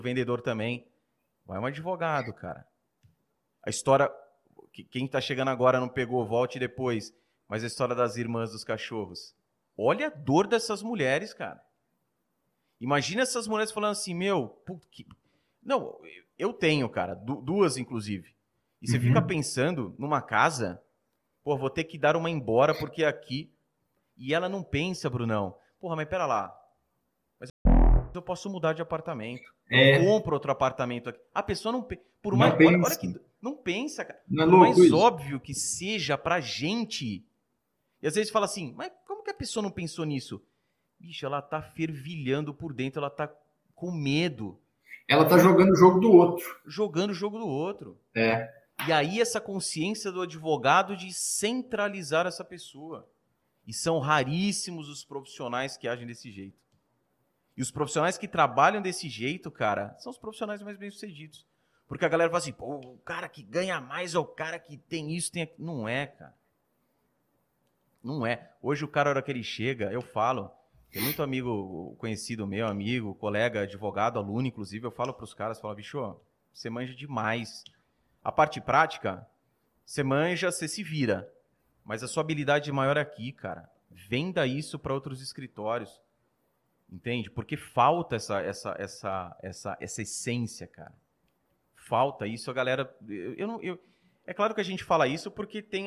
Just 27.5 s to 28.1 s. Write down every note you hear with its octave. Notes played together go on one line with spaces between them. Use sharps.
E1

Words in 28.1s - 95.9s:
eu posso mudar de apartamento. É. Eu compro outro apartamento aqui. A pessoa não por mais não olha, olha que não pensa, cara. Não é por mais óbvio que seja pra gente e às vezes fala assim, mas como que a pessoa não pensou nisso? Bicho, ela tá fervilhando por dentro, ela tá com medo. Ela tá jogando o jogo do outro. Jogando o jogo do outro. É. E aí essa consciência do advogado de centralizar essa pessoa. E são raríssimos os profissionais que agem desse jeito. E os profissionais que trabalham desse jeito, cara, são os profissionais mais bem-sucedidos. Porque a galera fala assim, pô, o cara que ganha mais é o cara que tem isso, tem aquilo. Não é, cara. Não é. Hoje o cara, a hora que ele chega, eu falo. Tem muito amigo conhecido meu, amigo, colega, advogado, aluno, inclusive, eu falo para os caras, falo, bicho, você manja demais. A parte prática, você manja, você se vira. Mas a sua habilidade maior aqui, cara. Venda isso para outros escritórios. Entende? Porque falta essa, essa, essa, essa, essa essência, cara. Falta isso, a galera. Eu, eu não, eu, é claro que a gente fala isso porque tem